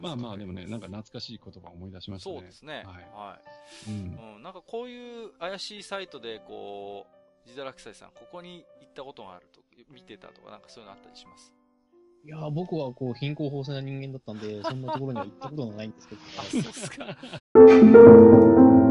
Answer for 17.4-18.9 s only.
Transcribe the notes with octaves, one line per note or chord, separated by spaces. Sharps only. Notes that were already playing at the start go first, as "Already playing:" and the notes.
C4 A4
A3
A#4
A2
A2
C4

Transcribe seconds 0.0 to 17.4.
まあまあ、でもね、なんか懐かしい言葉を思い出しましたね。そうですね。ははい。うん。うん、なんかこういう怪しいサイトで、こう、ジダラクサイさん、ここに行ったことがあると、見てたとか、なんかそういうのあったりします？いやー、僕はこう、貧困法制な人間だったんで、 そんなところには行ったことがないんですけど、あ、そうですか。